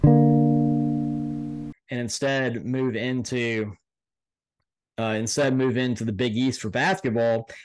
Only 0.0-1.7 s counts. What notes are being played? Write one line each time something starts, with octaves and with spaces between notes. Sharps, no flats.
D3 A#3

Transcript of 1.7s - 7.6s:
and instead move into uh, instead move into the Big East for basketball.